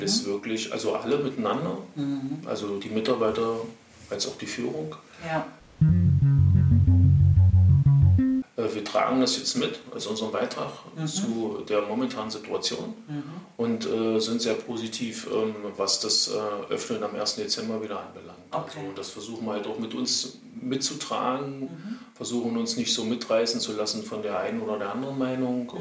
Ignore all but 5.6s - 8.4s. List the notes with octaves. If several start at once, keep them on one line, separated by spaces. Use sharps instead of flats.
D#3
F#2 F3
C#3
C#3
F#2
C#3 F#3
F#2 A#3
F#2 C4
C#3
F#2
F#2
F#2
C#3
C#3
F#2
C4